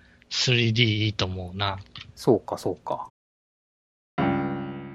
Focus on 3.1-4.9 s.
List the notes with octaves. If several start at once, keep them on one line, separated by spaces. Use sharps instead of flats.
C#2 G2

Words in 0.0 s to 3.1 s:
3D いいと思うな。そうか、そうか。